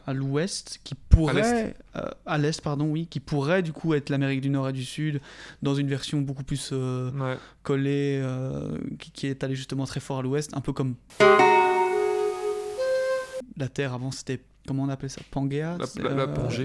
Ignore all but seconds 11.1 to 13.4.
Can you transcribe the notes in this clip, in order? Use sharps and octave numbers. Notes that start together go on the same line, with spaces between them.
G#3 G4
F#4 A#5
G#4
C5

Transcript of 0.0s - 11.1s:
à l'ouest qui pourrait l'est. euh, à l'est pardon oui qui pourrait du coup être l'Amérique du Nord et du Sud dans une version beaucoup plus euh, ouais. collée euh, qui, qui est allée justement très fort à l'ouest un peu comme